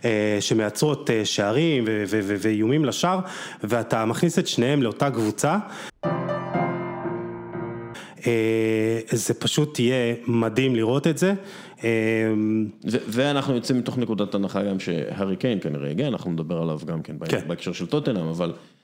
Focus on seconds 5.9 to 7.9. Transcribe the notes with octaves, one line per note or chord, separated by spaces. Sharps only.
F1 F2 C3 F3 C4 D5
D5
F1 F2 C3 F3 C4 F5
C2 A#2 F3
C2 A#2 F3